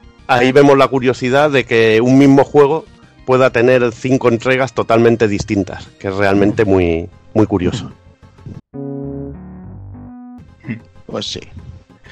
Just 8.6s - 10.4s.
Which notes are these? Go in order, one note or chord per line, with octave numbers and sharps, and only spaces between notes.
C#3 B3
D2
F#3
G1
B3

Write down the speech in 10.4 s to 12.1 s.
Pues sí.